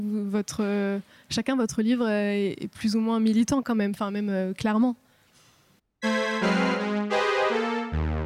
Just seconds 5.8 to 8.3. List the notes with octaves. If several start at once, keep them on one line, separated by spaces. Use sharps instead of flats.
A3 C5 G#6 B6
F#3 G#3 C4 B4 F6 C7
G#3
G4 G#4 B4 C5 D#5
A#3 A4
D#2